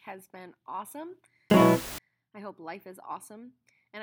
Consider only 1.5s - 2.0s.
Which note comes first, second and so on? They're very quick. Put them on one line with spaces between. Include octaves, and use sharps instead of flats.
G#3 F#3 E4 B2 B3